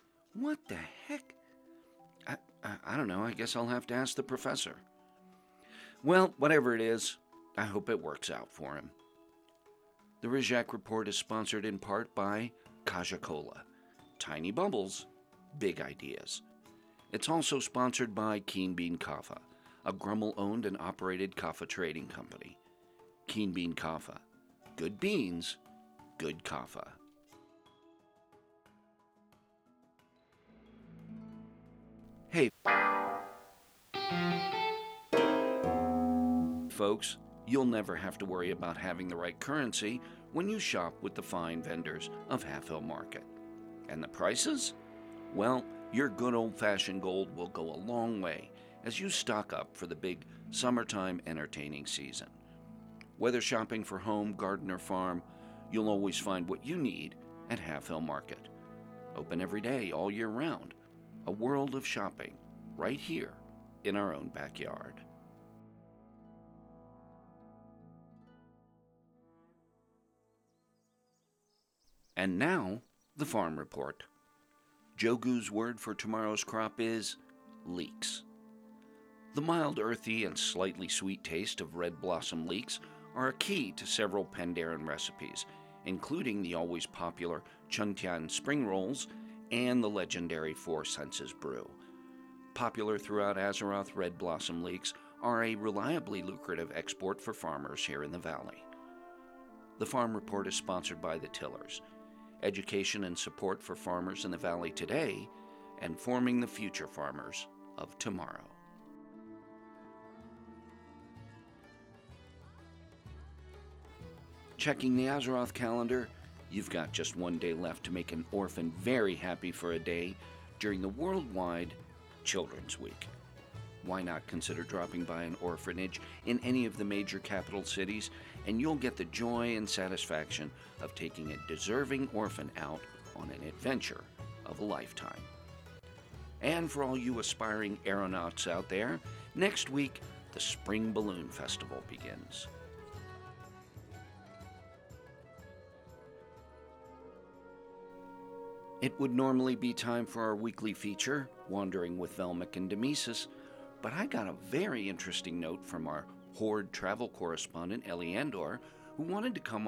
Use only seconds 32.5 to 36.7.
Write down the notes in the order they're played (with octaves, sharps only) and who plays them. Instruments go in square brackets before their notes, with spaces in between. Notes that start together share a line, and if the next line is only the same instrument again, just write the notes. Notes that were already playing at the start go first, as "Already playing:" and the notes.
[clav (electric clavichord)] G3 G#3 A#3 D4 G#4 B4
[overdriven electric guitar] G4
F3
G4
A4
[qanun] C4 G#4 [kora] D#4 E4 [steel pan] G4 A#4 C#5
[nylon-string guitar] E2